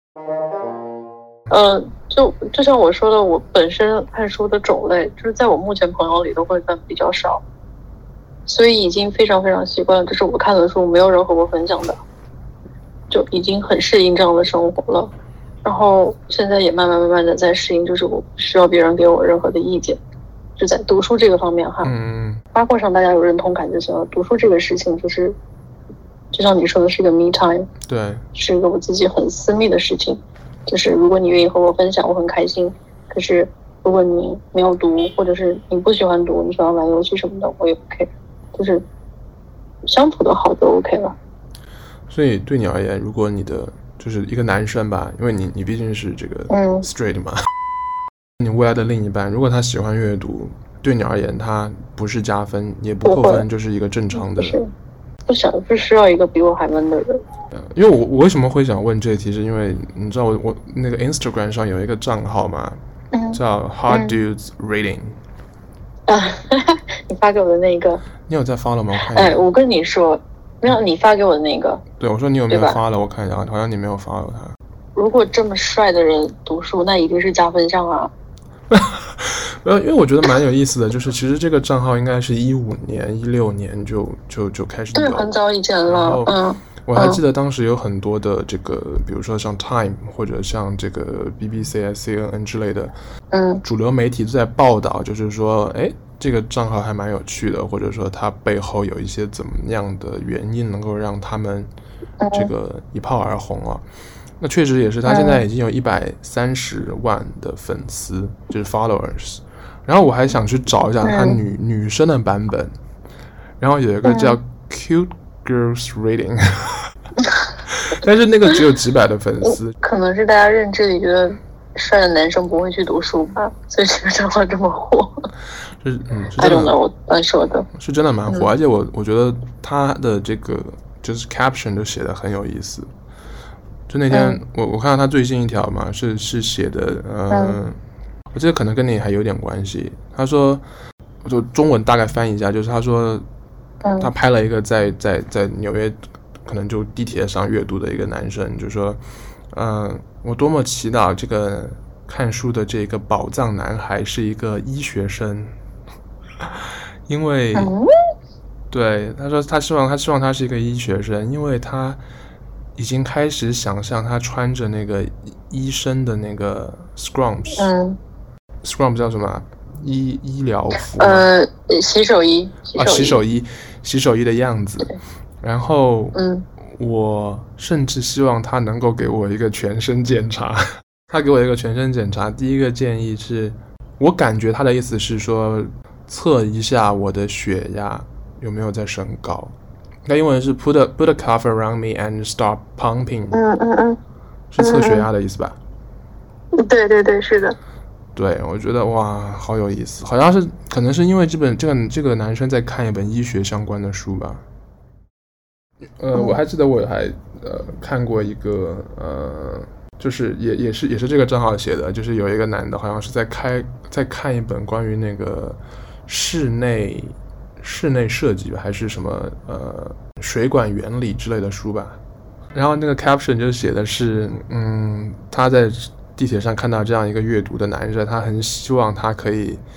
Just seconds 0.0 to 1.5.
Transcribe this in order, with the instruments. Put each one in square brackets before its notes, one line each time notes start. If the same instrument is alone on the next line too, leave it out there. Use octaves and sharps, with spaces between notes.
[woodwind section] D#3
D#3
D#3
G3
A#2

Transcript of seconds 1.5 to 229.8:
呃就就像我说的，我本身看书的种类，就是在我目前朋友里都会分比较少，所以已经非常非常习惯了。就是我看的书没有人和我分享的，就已经很适应这样的生活了。然后现在也慢慢慢慢的在适应，就是我不需要别人给我任何的意见，就在读书这个方面哈。嗯。八卦上大家有认同感就行了。读书这个事情就是，就像你说的是一个 me time，对，是一个我自己很私密的事情。就是如果你愿意和我分享，我很开心。可是 如果你没有读，或者是你不喜欢读，你喜欢玩游戏什么的，我也 OK。就是 相处的好就 OK 了。所以对你而言，如果你的就是一个男生吧，因为你你毕竟是这个 straight 嘛，嗯、 你未来的另一半，如果他喜欢阅读，对你而言他不是加分也不扣分，就是一个正常的。不想不需要一个比我还闷的人。因为我我为什么会想问这个题，是因为你知道我我那个 Instagram 上有一个账号嘛，嗯、叫 Hard Dudes Reading。啊，你发给我的那个。你有在 follow 吗？我看哎，我跟你说，没有你发给我的那个。对，我说你有没有 follow？我看一下，好像你没有 follow 他。如果这么帅的人读书，那一定是加分项啊。呃，因为我觉得蛮有意思的，就是其实这个账号应该是一五年、一六年就就就开始。对，很早以前了。嗯。我还记得当时有很多的这个，比如说像 Time 或者像这个 BBC、CNN 之类的，嗯，主流媒体都在报道，就是说，哎，这个账号还蛮有趣的，或者说它背后有一些怎么样的原因能够让他们这个一炮而红啊。那确实也是，他现在已经有一百三十万的粉丝，就是 followers。然后我还想去找一下他女女生的版本，然后有一个叫 Cute Girls Reading，但是那个只有几百的粉丝。可能是大家认知里觉得帅的男生不会去读书吧，所以这个账号这么火。是嗯，是真的，我乱说的。是真的蛮火，而且我我觉得他的这个 就是 caption 都写的很有意思。就那天、嗯、我我看到他最新一条嘛，是是写的，呃，嗯、我记得可能跟你还有点关系。他说，我就中文大概翻译一下，就是他说，他拍了一个在在在纽约，可能就地铁上阅读的一个男生，就说，嗯、呃，我多么祈祷这个看书的这个宝藏男孩是一个医学生，因为，嗯、对，他说他希望他希望他是一个医学生，因为他。已经开始想象他穿着那个 医生的那个 scrums，嗯，scrums 叫什么？医医疗服？呃，洗手衣。啊，洗手衣，洗手衣的样子。然后，嗯，我甚至希望他能够给我一个全身检查。他给我一个全身检查，第一个建议是，我感觉他的意思是说，测一下我的血压有没有在升高。那英文是 put a put a cuff around me and stop pumping。嗯嗯嗯，是测血压的意思吧？对对对，是的。对，我觉得哇，好有意思，好像是可能是因为这本这个这个男生在看一本医学相关的书吧。呃，我还记得我还呃看过一个呃，就是也也是也是这个账号写的，就是有一个男的，好像是在开在看一本关于那个室内。室内设计还是什么呃水管原理之类的书吧，然后那个 caption 就写的是，嗯，他在 地铁上看到这样一个阅读的男生，他很希望他可以